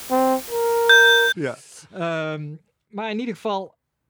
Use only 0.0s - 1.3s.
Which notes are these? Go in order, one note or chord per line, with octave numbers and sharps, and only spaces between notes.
C4
A#4
G6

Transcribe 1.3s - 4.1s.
ja. ja. Ehm, maar in ieder geval